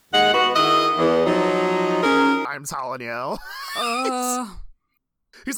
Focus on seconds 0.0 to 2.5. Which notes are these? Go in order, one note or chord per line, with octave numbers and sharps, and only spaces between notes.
D#2 G#3 F#5
B3 F#4
D#3 E4 G#4 D#5
E2
F3 F#3 D#4
C#4 G#4 A#4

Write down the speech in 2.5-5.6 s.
I'm telling you. Uh, He's